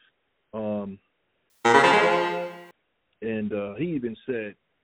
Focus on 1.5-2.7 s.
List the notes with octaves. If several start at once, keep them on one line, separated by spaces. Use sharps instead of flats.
A#2
C#3
F3
G#3
F3